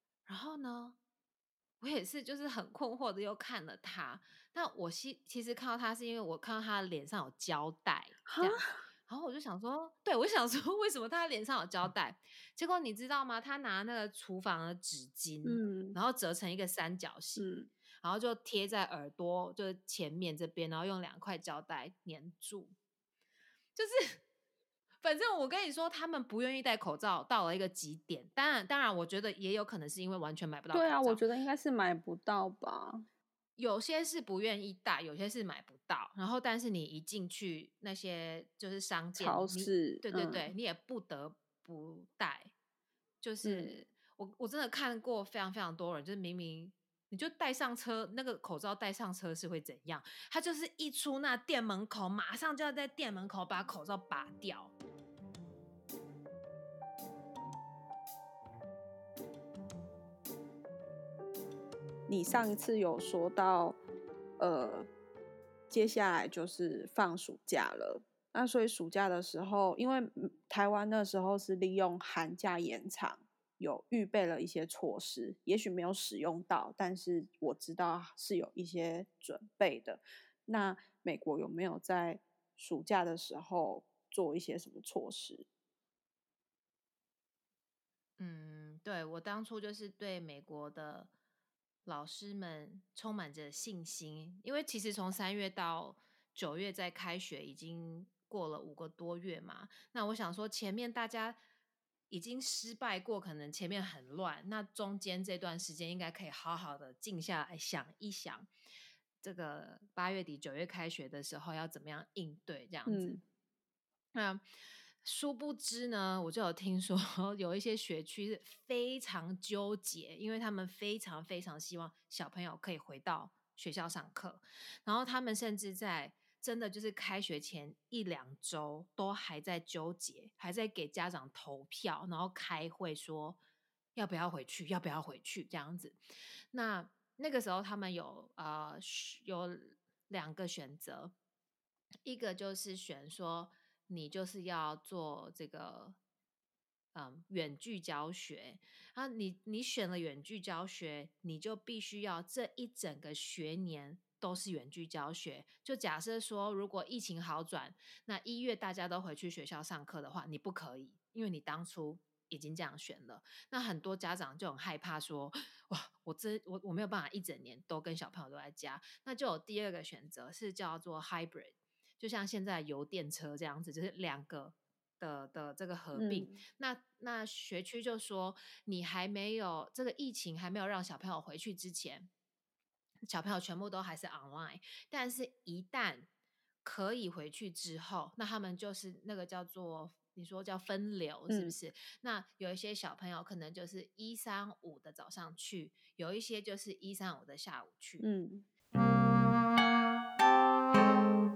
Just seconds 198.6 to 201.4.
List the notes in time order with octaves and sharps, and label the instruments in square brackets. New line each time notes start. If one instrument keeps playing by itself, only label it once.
[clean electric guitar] C2 [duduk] A#3
[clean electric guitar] F#5 [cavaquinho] G#5
[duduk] C4 [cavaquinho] G4 A5
[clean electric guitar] G#3 A4 [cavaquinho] C5 C#5 D#5